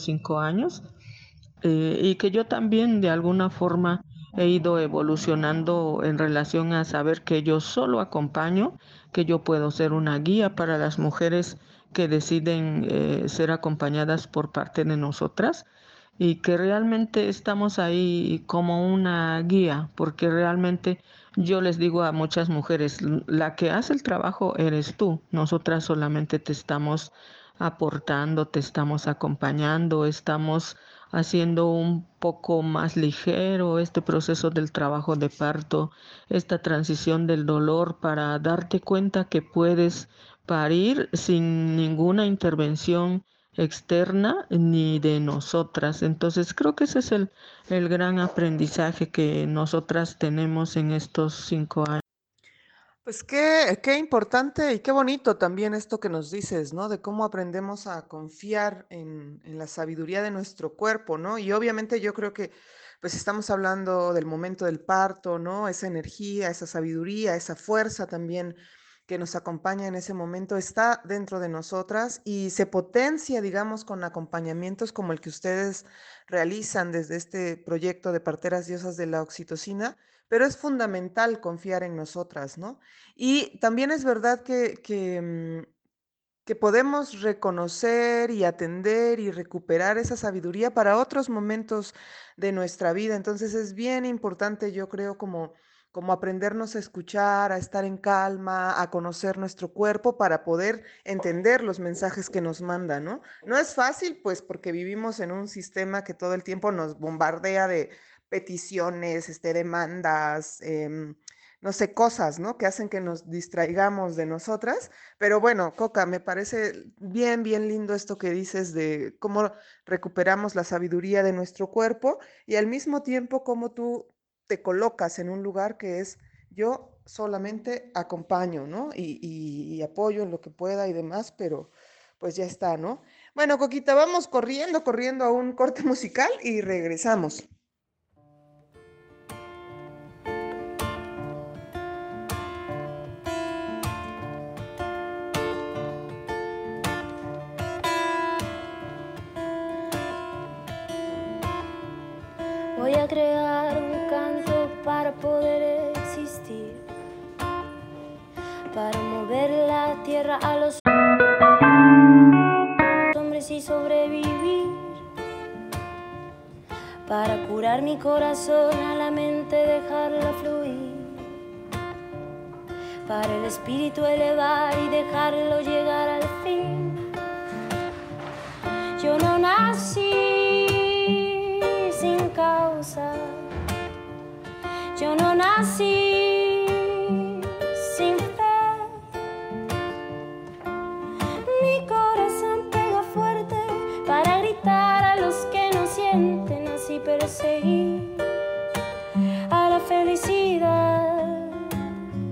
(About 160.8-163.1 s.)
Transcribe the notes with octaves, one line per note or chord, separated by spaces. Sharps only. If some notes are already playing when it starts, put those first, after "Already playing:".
B3 D#5 E5
B4
B3 E5 D6
D3 C#4 A5 C6 G6
F#4
D#4 C#5